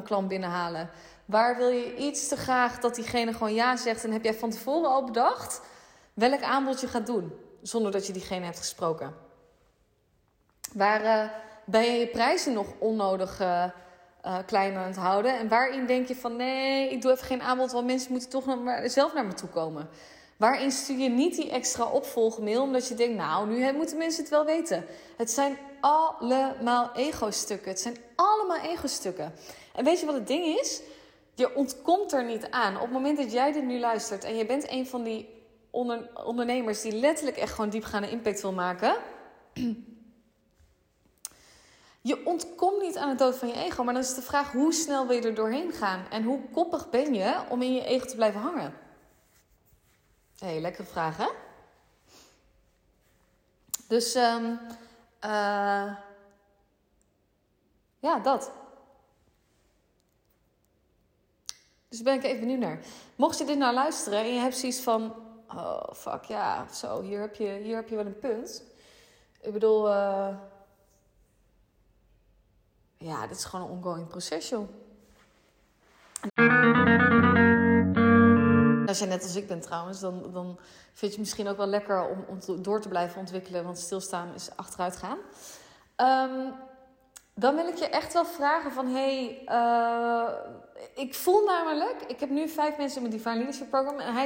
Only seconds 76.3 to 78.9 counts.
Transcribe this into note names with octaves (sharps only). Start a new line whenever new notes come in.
D#3 A#3
B3
A#3
F#2 B3
A#3
B3
A#3
F#2
B3
A#3
F#2
G2 A#3
D3